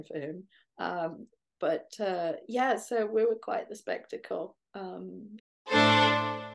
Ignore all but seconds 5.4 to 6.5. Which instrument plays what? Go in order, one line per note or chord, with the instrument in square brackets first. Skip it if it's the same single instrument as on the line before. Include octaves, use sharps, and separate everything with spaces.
[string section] A2 A3 D4 A4 C5